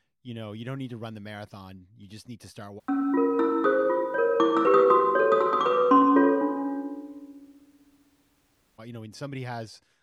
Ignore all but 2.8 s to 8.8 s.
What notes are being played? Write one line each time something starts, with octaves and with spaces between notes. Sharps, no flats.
C#4 E6
F4 A#4
E4 E6
G#4 C5 D#6
F4
A#4 C#5
E4 D6
E6
G4 B4
D#6
F#4 D#6
A4 C#5
D#6
F#4 E6
D#6
D6
B4 D#6
C#4 C6
F4 A4 C#5
D4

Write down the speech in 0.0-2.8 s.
you know, you don't need to run the marathon. You just need to start.